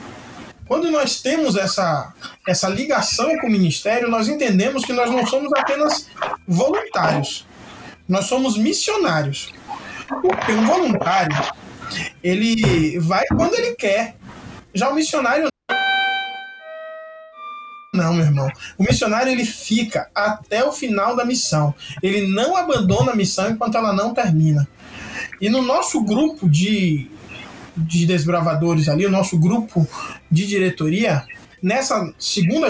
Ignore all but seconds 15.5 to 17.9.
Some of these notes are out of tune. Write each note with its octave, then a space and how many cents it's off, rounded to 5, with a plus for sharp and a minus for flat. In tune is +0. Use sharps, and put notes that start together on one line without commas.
G5 -20
D#5 +45
D6 +20